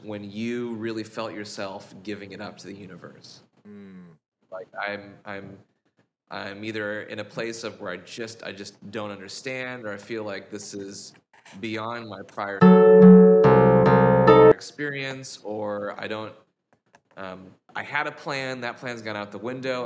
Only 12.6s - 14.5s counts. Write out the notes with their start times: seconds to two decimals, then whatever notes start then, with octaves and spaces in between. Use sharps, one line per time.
12.61 F#3 A4
13.02 F#3
13.44 C2
13.86 C2
14.27 D#4 A4